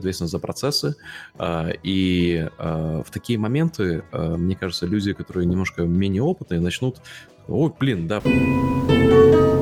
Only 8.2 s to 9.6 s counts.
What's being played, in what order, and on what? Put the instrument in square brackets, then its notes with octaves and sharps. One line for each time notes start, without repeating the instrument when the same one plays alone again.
[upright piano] F#1 E2 C3 [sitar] B4
[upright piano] F#1 E2 C3 [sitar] A4
[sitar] F#4
D#4